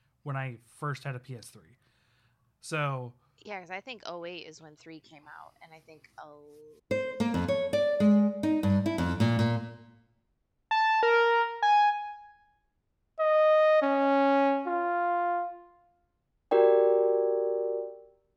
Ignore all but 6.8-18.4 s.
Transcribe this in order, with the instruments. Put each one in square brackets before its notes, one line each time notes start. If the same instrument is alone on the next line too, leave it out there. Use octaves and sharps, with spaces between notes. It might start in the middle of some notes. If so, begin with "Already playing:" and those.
[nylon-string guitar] C5
A#3
F2
C#5
D5
G#3
D#4
G2
E4
F2
A#2
A#2
[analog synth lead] A5
A#4
G#5
[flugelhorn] D#5
C#4
F4
[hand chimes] F#4 G4 A#4 D5 G5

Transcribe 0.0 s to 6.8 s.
when I first had a PS3. So yeah, because I think 08 is when three came out, and I think oh,